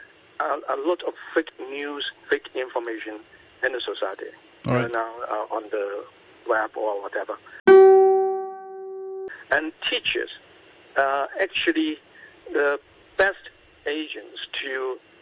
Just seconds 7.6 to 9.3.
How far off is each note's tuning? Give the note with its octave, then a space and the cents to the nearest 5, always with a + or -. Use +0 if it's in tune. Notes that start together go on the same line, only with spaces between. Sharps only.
G4 -40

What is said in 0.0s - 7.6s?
a, a lot of fake news, fake information in the society right. now uh, on the web or whatever.